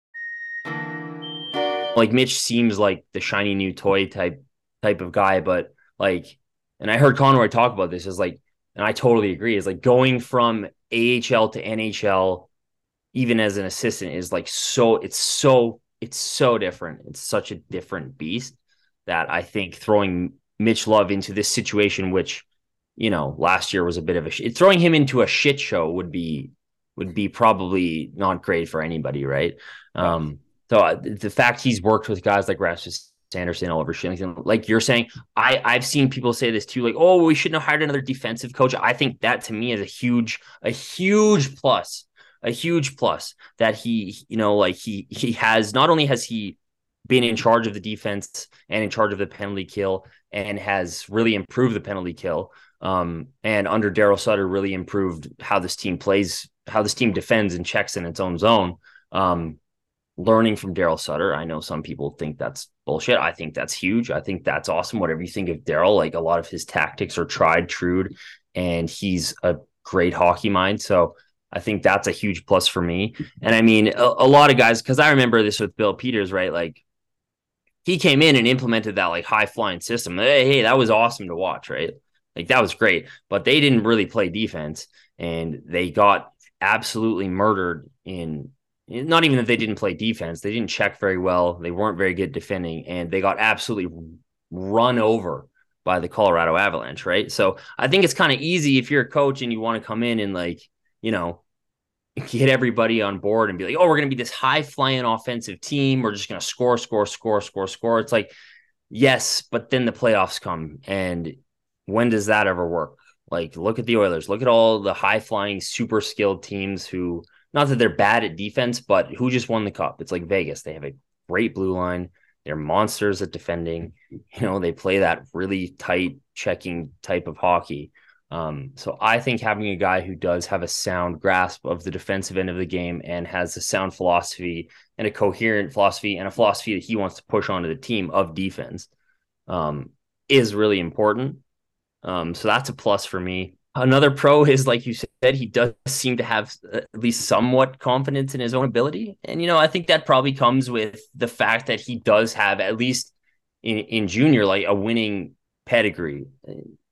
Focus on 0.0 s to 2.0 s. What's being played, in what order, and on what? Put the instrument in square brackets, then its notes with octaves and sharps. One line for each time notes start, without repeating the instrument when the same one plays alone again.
[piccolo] A#6
[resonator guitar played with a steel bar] D3 E3 A#3
[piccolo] G7
[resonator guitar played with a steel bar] D4 F#4 A#4 [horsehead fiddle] D5